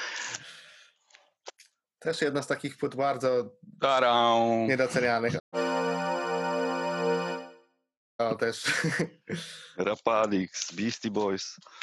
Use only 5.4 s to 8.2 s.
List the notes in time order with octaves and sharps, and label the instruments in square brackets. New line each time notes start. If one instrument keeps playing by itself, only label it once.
[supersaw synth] F3 C4 A#4 D5 F#6 D#7